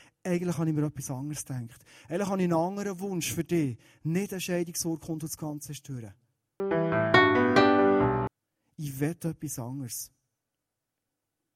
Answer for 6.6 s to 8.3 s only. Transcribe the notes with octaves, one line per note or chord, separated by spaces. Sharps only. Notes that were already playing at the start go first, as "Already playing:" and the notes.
Already playing: G3
E3
A2
G2 F#4
B3
D4 G4
G3
B1